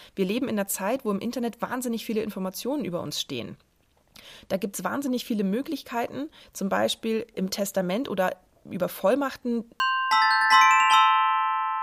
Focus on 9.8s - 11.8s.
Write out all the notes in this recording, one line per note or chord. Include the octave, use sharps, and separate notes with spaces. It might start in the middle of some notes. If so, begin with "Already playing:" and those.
Already playing: C6 G6 F7
A5 C6 E6 B6
A6
G6
A6
A5 C6 E6 B6
D7
E7
F7
A5 C6 E6 G7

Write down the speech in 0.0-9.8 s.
Wir leben in einer Zeit, wo im Internet wahnsinnig viele Informationen über uns stehen. Da gibt es wahnsinnig viele Möglichkeiten, zum Beispiel im Testament oder über Vollmachten